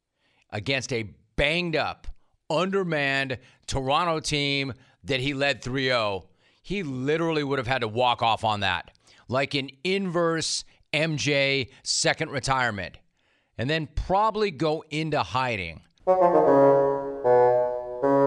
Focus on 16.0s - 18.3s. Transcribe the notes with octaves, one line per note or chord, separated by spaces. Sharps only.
F#3
F3
D#3
C#3
B2
C#3